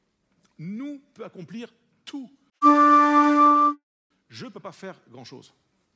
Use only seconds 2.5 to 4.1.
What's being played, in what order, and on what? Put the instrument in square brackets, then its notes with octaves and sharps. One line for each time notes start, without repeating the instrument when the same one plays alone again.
[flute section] D4 D6